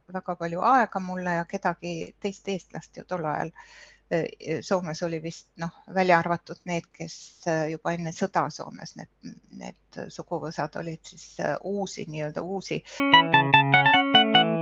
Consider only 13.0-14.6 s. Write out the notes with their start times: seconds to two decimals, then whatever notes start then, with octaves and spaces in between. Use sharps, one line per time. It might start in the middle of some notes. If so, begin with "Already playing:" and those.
Already playing: C#4
13.13 E3 B5
13.33 C#3 A5
13.54 C#3 A5
13.74 C#4 F#5
13.86 A5
13.94 C#4 F#5
14.14 A3 F#5
14.34 E3 F#5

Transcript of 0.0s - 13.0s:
väga palju aega mulle ja kedagi teist eestlast ju tol ajal Soomes oli vist noh, välja arvatud need, kes äh, juba enne sõda Soomes, need, need suguvõsad olid siis äh, uusi, nii-öelda uusi